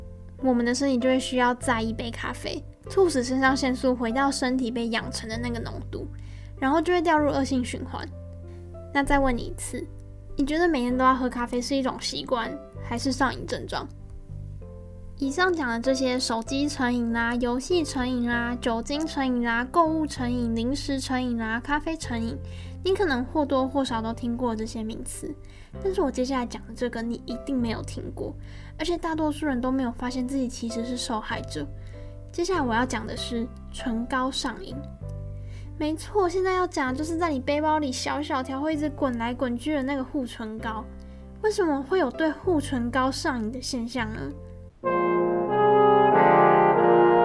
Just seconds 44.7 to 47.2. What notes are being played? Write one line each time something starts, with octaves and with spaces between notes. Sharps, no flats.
A#2 F3 G#3 C5
C3 G3 G#4
D3 F3 G#3 G4
A#2 F3 G#3 A#4